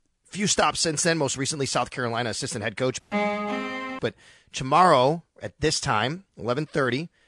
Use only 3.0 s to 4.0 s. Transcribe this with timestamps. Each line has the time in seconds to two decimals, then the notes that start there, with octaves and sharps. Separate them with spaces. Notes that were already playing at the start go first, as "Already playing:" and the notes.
3.11 G#3
3.47 C4